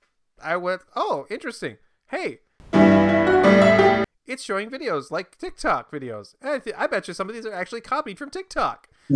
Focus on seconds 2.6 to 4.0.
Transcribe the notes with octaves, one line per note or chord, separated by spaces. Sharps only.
G2 E3 G3 E4
E4
E4
F#4
A2 G3 D5
E5
G4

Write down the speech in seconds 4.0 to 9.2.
it's showing videos like TikTok videos. And I, th- I bet you some of these are actually copied from TikTok.